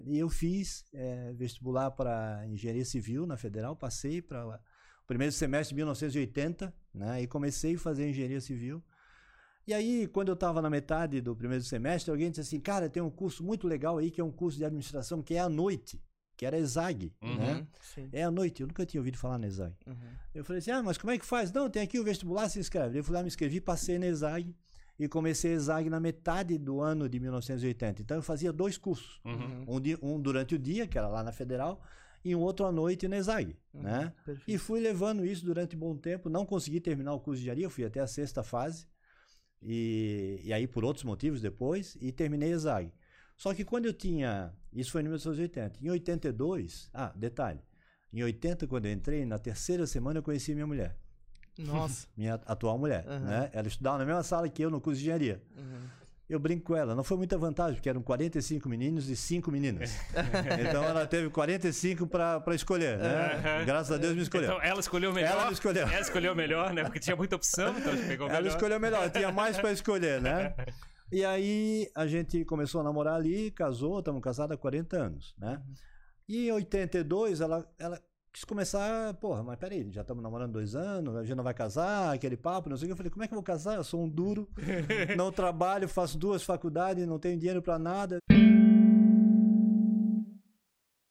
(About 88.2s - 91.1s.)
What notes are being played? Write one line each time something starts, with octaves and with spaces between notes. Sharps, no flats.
G3 A3